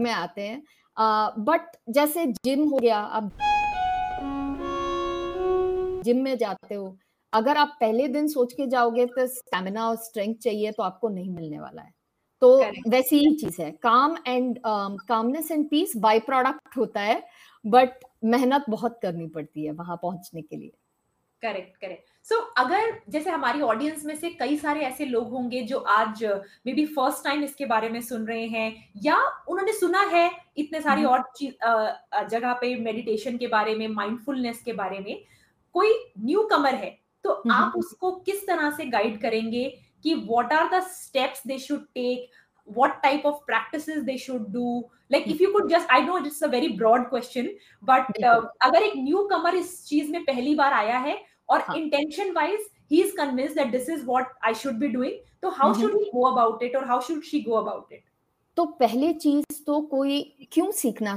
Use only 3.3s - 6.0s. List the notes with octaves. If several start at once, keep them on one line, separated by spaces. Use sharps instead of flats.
G#5
F#5
C#4
F4 C#5
F#4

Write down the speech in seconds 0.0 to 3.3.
में आते हैं। बट जैसे जिम हो गया आप